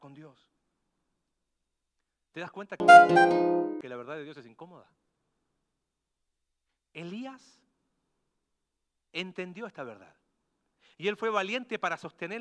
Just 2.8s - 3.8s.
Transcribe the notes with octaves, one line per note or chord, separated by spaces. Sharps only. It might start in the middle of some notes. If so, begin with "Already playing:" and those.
Already playing: F3 G#3 D4
B4 F5
F3
G5
D#4